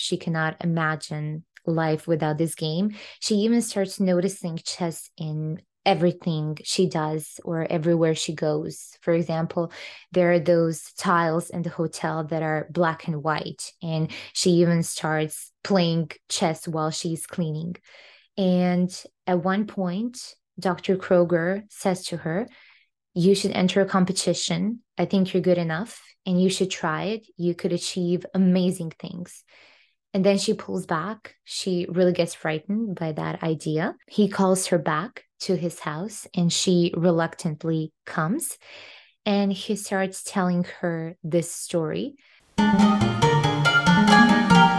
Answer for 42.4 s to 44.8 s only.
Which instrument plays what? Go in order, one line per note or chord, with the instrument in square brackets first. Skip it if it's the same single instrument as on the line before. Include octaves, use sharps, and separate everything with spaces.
[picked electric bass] G#3 [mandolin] D4
[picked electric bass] G3
[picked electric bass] G#3 [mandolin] G4 A#4 D#5
[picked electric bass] A#2 [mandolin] F4
[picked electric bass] D3 [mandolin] A#4 D5
[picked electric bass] D3 [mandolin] G#4
[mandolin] D5 F5
[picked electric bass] F3 [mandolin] D4
[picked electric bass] G#3
[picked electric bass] G#3 [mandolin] G#4 D5 G#5
[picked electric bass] A#3
[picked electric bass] G3 [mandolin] D#4
[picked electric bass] F3 [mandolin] A#4
[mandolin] G4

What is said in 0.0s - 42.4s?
She cannot imagine life without this game. She even starts noticing chess in everything she does or everywhere she goes. For example, there are those tiles in the hotel that are black and white, and she even starts playing chess while she's cleaning. And at one point, Dr. Kroger says to her, You should enter a competition. I think you're good enough and you should try it. You could achieve amazing things. And then she pulls back. She really gets frightened by that idea. He calls her back to his house and she reluctantly comes and he starts telling her this story